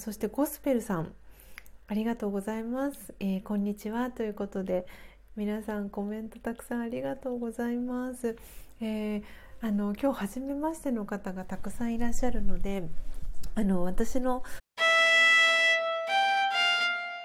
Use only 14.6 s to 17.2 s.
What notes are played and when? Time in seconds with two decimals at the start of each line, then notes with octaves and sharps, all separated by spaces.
14.79 E5
16.09 G5
16.52 F5